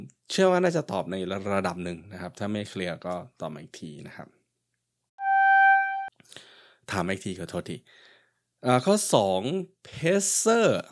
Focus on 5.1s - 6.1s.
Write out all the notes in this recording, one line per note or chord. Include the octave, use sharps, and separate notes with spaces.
G5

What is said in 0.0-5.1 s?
เชื่อว่าน่าจะตอบในระดับหนึ่งนะครับ ถ้าไม่เคลียร์ก็ตอบมาอีกทีนะครับ